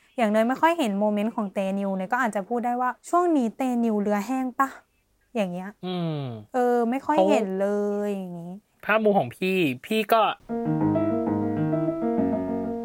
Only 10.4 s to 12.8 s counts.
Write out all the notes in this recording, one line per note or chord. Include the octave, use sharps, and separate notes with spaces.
A#3
D#3
G#2
E4
A#3
G#2
A#3
D#3
E4
E4
A#3
F#2
F#2
A#3
A#3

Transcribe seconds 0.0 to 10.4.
อย่างเนยไม่ค่อยเห็นโมเมนต์ของเตนิวเนี่ยก็อาจจะพูดได้ว่าช่วงนี้เตนิวเรือแห้งปะอย่างเงี้ยอืมเออ ไม่ค่อยเขาเห็นเลยอย่างนี้ภาพมุมของพี่พี่ก็